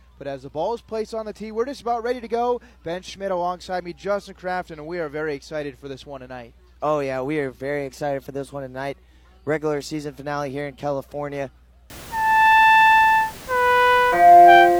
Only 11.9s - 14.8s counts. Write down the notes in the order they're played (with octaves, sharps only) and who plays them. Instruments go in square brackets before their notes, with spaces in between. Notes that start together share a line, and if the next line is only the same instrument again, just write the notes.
[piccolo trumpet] A5
B4
[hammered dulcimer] F3
[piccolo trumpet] G5